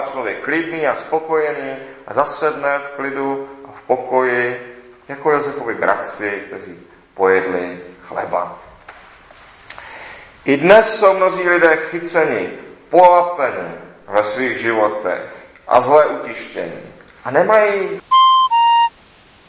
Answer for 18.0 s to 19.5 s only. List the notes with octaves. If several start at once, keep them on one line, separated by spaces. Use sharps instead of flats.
C6
A#5